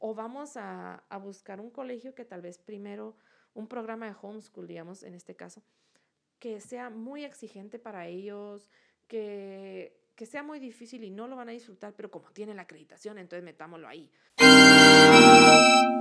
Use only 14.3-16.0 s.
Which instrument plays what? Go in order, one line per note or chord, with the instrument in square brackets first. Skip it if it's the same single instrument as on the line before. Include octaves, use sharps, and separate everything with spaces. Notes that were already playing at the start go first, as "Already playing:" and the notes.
[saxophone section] G2 D#3 A#4 [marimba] C4 [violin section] F6 G6 C7
[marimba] A#3 B3 F4 [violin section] G5 E6
[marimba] D#5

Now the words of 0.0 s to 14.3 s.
o vamos a, a buscar un colegio que tal vez primero, un programa de homeschool, digamos, en este caso, que sea muy exigente para ellos, que que sea muy difícil y no lo van a disfrutar, pero como tiene la acreditación, entonces metámoslo ahí.